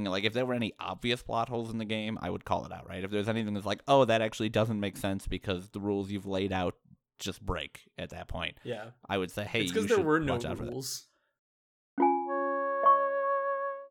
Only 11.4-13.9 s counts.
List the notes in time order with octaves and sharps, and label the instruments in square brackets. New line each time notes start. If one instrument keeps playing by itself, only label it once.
[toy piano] C#4 F4 G#5
[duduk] C#5
[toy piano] D#5 C#6